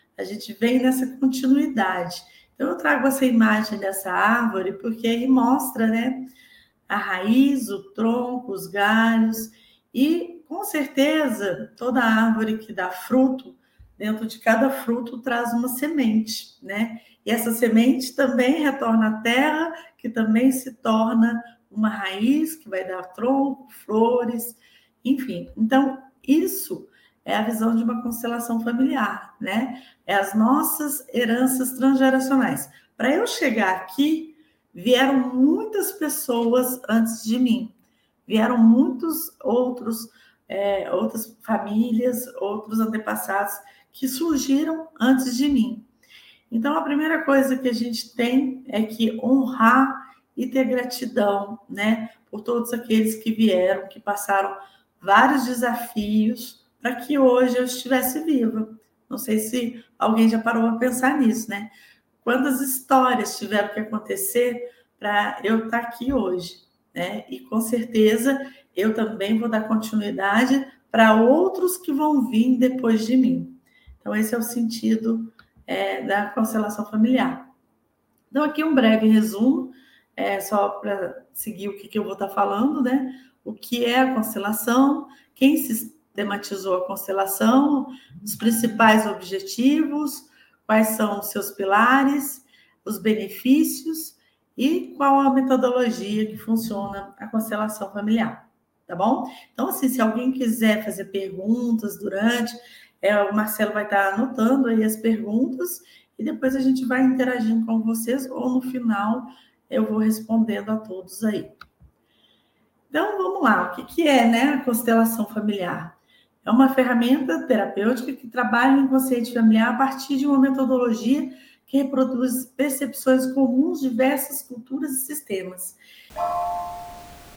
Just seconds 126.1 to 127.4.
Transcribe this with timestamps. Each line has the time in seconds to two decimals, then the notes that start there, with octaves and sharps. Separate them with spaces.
126.16 D#5 F5 A5 C6 C#6 E6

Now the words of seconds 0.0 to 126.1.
a gente vem nessa continuidade. Então, eu trago essa imagem dessa árvore porque aí mostra, né? A raiz, o tronco, os galhos e, com certeza, toda árvore que dá fruto, dentro de cada fruto traz uma semente, né? E essa semente também retorna à terra, que também se torna uma raiz que vai dar tronco, flores, enfim. Então, isso é a visão de uma constelação familiar, né? É as nossas heranças transgeracionais. Para eu chegar aqui, vieram muitas pessoas antes de mim vieram muitos outros, é, outras famílias, outros antepassados que surgiram antes de mim. Então, a primeira coisa que a gente tem é que honrar e ter gratidão, né, por todos aqueles que vieram, que passaram vários desafios para que hoje eu estivesse viva. Não sei se alguém já parou a pensar nisso, né? Quantas histórias tiveram que acontecer para eu estar aqui hoje? Né? E com certeza eu também vou dar continuidade para outros que vão vir depois de mim. Então, esse é o sentido é, da constelação familiar. Então, aqui um breve resumo, é, só para seguir o que, que eu vou estar tá falando, né? O que é a constelação, quem sistematizou a constelação, os principais objetivos, quais são os seus pilares, os benefícios e qual a metodologia que funciona a constelação familiar, tá bom? Então, assim, se alguém quiser fazer perguntas durante, é, o Marcelo vai estar anotando aí as perguntas e depois a gente vai interagindo com vocês ou no final eu vou respondendo a todos aí. Então, vamos lá. O que, que é né, a constelação familiar? É uma ferramenta terapêutica que trabalha o inconsciente familiar a partir de uma metodologia reproduz percepções comuns de diversas culturas e sistemas.